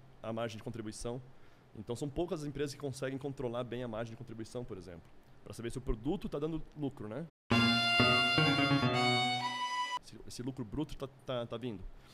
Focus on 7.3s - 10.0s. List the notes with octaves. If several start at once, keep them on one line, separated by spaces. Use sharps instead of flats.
A#2 F5
B2
D#3
C#3
C#3
C#3
B2
F#5
B5